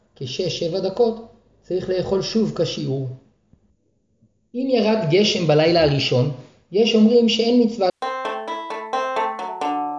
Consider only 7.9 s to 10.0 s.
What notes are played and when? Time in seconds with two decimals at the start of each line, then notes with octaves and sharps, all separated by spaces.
8.02 C4
8.25 A3
8.48 E4
8.70 A3
8.93 C4
9.16 A3
9.39 F#3
9.61 D3